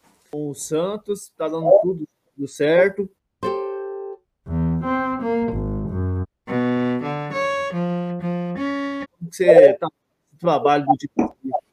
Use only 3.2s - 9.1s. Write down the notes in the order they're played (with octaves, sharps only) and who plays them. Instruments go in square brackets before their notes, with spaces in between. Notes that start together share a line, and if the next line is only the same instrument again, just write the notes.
[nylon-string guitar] G4 A4 C5
[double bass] E2
C4
A#3
G#1
F#2
[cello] B2
D3
C#5
F3
F3
C#4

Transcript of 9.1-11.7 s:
Como que você tá no trabalho do Diniz